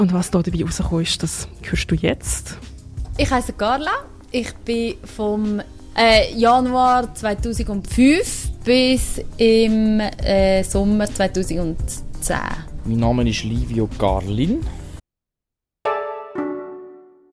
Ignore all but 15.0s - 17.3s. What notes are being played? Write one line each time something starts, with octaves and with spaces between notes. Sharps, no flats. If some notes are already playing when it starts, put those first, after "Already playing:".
G#4 A4 D5 E5 A5
D4 F#4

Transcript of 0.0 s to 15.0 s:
Und was da dabei rausgekommen ist, das hörst du jetzt. Ich heiße Carla. Ich bin vom äh, Januar 2005 bis im äh, Sommer 2010. Mein Name ist Livio Garlin.